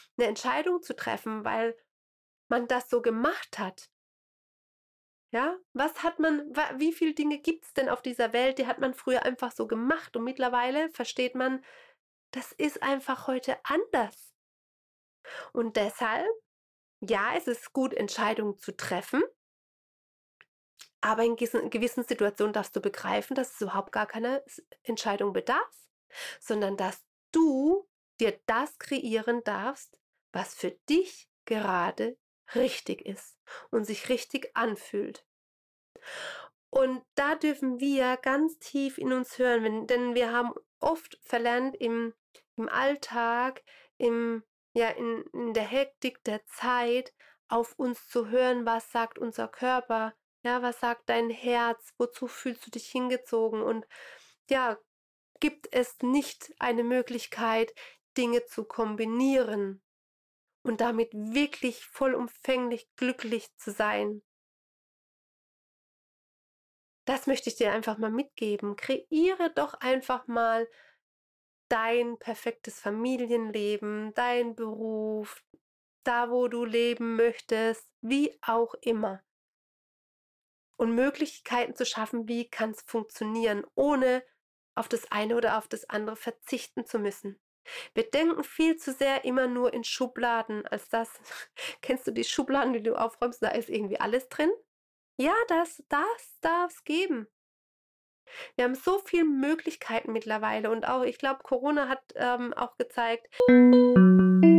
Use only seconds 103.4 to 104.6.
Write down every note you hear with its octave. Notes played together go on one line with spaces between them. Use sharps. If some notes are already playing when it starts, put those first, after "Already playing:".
Already playing: B4
B3
B4
F#3
F#3
E4